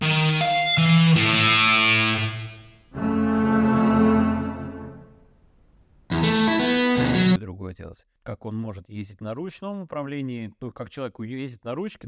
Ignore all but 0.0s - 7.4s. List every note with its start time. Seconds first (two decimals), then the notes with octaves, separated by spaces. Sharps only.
0.02 D#3
0.41 F5
0.78 E3
1.16 A2
2.94 F2 C#3 A3
6.11 E2
6.23 A3
6.48 E4
6.60 B3
6.97 D2 B2
7.15 F#3